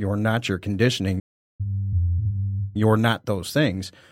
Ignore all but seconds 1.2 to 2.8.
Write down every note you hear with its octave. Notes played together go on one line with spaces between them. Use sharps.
G2
F2
G#2
G2